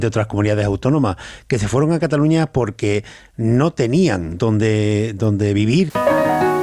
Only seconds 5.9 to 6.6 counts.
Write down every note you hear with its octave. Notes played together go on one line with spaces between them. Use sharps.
B3 D#5
D#3 C#5
D#5
D#3 F#5
F#4 G#5